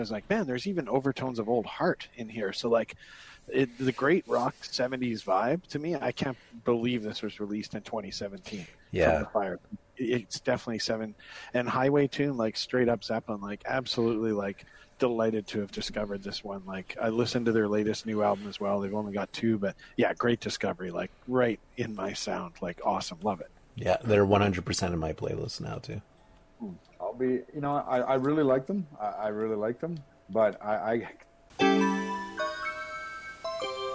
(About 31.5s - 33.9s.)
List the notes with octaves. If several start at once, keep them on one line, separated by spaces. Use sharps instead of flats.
G3 C#4 E4 G4 A4 G5
B5 A6
D#5 C#6 F#6 G6
E6 G6 C#7
E5 C6
G4 C5 D6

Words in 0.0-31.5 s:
I was like, "Man, there's even overtones of old Heart in here." So like, it, the great rock '70s vibe to me, I can't believe this was released in 2017. Yeah. from the fire. It's definitely seven and Highway Tune, like straight up Zeppelin, like absolutely like delighted to have discovered this one. Like I listened to their latest new album as well. They've only got two, but yeah, great discovery. Like right in my sound. Like awesome, love it. Yeah, they're 100% in my playlist now too. I'll be, you know, I, I really like them. I, I really like them, but I, I,